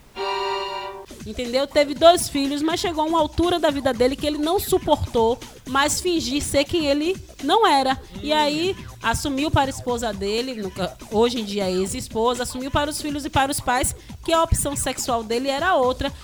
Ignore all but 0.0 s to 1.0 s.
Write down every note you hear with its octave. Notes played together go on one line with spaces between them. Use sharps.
F#4 G4 D5 A#5 B5 F6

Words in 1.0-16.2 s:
entendeu? Teve dois filhos, mas chegou a uma altura da vida dele que ele não suportou mais fingir ser quem ele não era. E aí assumiu para a esposa dele, hoje em dia é ex-esposa, assumiu para os filhos e para os pais que a opção sexual dele era outra.